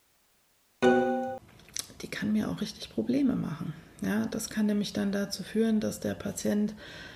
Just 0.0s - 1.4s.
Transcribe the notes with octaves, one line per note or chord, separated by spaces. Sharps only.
B2 C5 F#5 G5 F#6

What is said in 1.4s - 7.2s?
die kann mir auch richtig Probleme machen. Ja, das kann nämlich dann dazu führen, dass der Patient